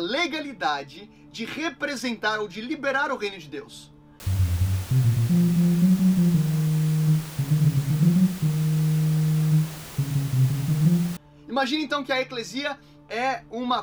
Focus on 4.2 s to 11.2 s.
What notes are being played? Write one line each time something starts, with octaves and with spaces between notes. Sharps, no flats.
F#2
F#2
F2
F#2
C3
A#2
A#2
F3
F3
F#3
F#3
F3
D#3
C#3
D#3
C#3
C#3
D#3
F3
F#3
D#3
C#3
C#3
C3
C#3
D#3
F3